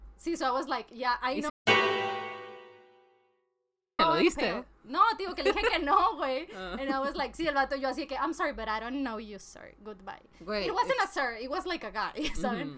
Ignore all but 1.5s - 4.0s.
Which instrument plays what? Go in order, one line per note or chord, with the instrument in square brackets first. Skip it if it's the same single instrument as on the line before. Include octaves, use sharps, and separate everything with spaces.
[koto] F#4 G4 B4 E5 A#5